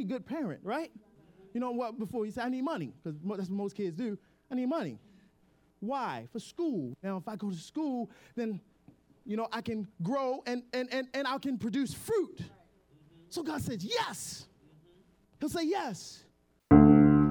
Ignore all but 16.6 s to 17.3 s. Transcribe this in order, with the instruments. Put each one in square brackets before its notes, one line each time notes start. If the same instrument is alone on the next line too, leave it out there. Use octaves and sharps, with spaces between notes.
[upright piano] D2